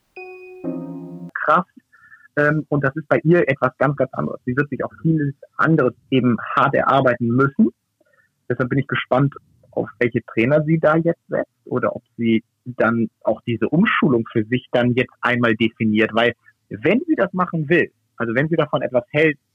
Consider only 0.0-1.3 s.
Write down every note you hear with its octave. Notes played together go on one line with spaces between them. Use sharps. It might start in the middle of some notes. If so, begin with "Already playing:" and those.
F#4 D#7
E3 F3 C4 C#4 D#4